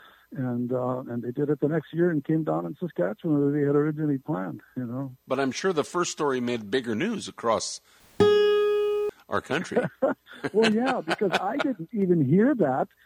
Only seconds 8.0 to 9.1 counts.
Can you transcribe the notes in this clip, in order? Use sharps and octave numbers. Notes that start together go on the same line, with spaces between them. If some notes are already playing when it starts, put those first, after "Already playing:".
G#4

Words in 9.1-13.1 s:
our country. well, yeah, because I didn't even hear that